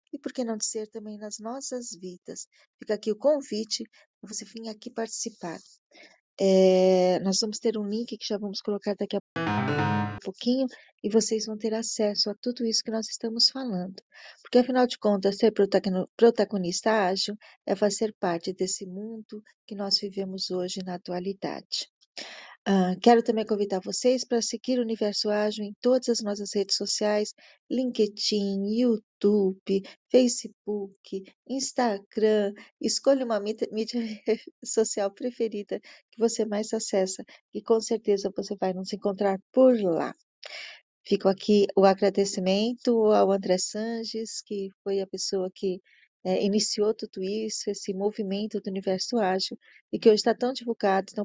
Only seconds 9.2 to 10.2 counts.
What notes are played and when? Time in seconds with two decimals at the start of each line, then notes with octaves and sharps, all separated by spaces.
9.36 E3
9.47 G#2
9.57 C3
9.68 D3
9.78 G#2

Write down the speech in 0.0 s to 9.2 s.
e, por que não dizer, também nas nossas vidas. Fica aqui o convite para você vir aqui participar. É, nós vamos ter um link que já vamos colocar daqui a